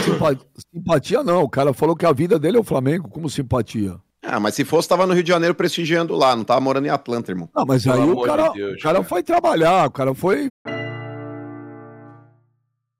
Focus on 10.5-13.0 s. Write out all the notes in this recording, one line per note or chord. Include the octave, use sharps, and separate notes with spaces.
A#2 D3 E5 B6 F7